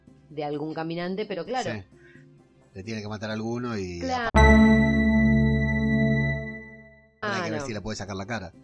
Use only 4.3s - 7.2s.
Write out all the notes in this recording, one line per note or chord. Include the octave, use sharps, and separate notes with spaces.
C#2 A3 B6